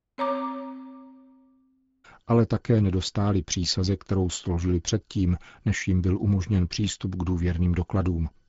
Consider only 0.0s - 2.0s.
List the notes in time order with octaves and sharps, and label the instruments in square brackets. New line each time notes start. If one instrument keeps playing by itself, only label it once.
[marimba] C4 C#5 A#5 D6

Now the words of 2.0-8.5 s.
ale také nedostáli přísaze, kterou složili předtím, než jim byl umožněn přístup k důvěrným dokladům.